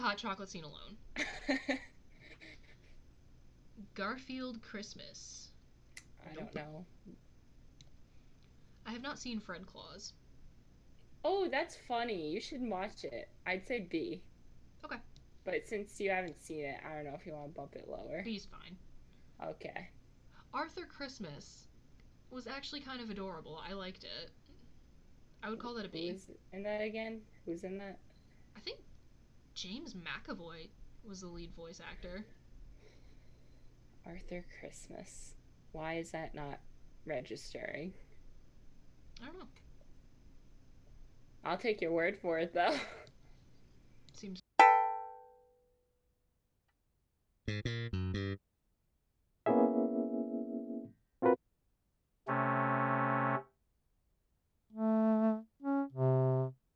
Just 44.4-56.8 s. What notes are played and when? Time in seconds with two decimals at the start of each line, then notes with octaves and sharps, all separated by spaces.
44.59 A4 B4 G5
47.48 G#2
47.65 A#2
47.93 F#2
48.14 G2
49.46 A#3 B3 C#4 E4 G#4 E5
51.22 C4 F4 F#4 A#4 B4
52.28 C3 A3 C#4
54.73 A3
55.63 C#4
55.92 C3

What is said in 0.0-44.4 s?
hot chocolate scene alone. Garfield Christmas. I don't know. I have not seen Fred Claus. Oh, that's funny. You should watch it. I'd say B. Okay. But since you haven't seen it, I don't know if you want to bump it lower. B's fine. Okay. Arthur Christmas was actually kind of adorable. I liked it. I would call that a B. Who's in that again? Who's in that? I think James McAvoy was the lead voice actor. Arthur Christmas. Why is that not registering? I don't know. I'll take your word for it though. Seems